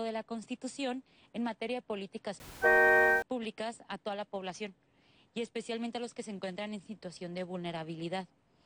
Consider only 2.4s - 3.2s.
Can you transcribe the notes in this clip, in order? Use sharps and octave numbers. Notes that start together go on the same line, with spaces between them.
A#3 F#4 D#5 G5